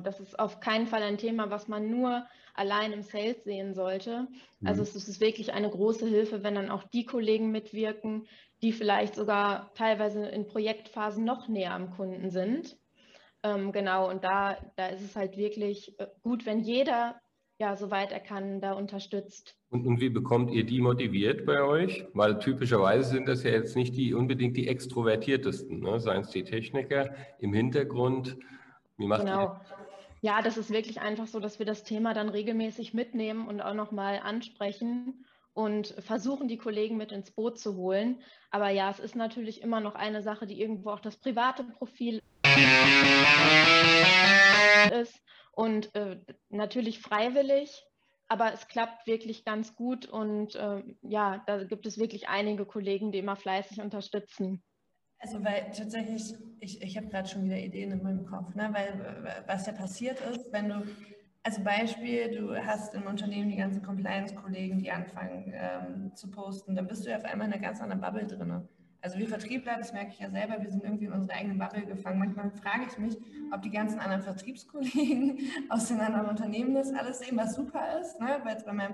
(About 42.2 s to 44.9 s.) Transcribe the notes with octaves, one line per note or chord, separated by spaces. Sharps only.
C#3
C#3
C3
C#3
C#3
D3
E3
D#3
E3
E3
F#3
G3
G#3